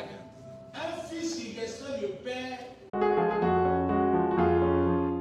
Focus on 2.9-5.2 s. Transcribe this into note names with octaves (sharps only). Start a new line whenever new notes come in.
G#3 F#4
G#4
F#4
F3 F4 G#4
G#4
F2 F#4
C#4
G#3 F#4
F3
F#4
F2 F4 G#4
C#4
F3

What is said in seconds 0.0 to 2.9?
Un fils qui respecte le père